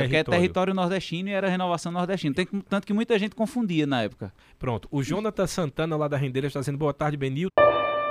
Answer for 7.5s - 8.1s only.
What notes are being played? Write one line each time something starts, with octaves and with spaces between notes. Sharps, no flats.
D5